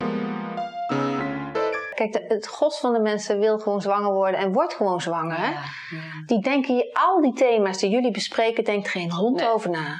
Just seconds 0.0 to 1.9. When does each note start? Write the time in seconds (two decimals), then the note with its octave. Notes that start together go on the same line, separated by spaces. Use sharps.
0.01 F3 G3 G#3 A#3 B3
0.57 F5
0.89 C#3 B3 D#4 E6
1.18 D2 C#4 F4 B6
1.55 E4 A4 B4 C5 D5 D#5
1.72 D6 G#6 A6 D7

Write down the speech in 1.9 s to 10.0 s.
Kijk, het gros van de mensen wil gewoon zwanger worden en wordt gewoon zwanger. Ja, ja. Die denken je, al die thema's die jullie bespreken, denkt geen hond over na.